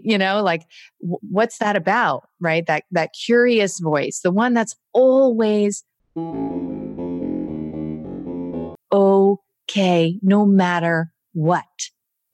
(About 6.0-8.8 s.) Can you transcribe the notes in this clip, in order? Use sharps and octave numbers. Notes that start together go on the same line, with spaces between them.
E3
A1
F2
G#1
F2
F1
D#2
D#2
F#1
F2
E2